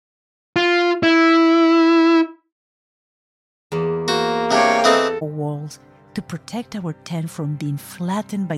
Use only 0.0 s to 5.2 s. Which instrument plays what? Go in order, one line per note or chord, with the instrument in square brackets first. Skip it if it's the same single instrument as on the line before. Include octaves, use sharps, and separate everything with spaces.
[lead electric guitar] F4
E4
[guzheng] E2 A#3
[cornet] A#3 [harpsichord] F#4 [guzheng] C5
[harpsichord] C3 D4 [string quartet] C#5 F5 G5
[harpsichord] E3 C4 D#4 [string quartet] A4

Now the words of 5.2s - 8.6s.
walls to protect our tent from being flattened by